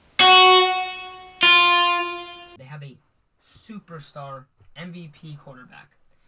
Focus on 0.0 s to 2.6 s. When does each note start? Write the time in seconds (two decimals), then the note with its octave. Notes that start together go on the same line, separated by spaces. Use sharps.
0.21 F#4
1.43 F4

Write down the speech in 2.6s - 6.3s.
They have a superstar MVP quarterback.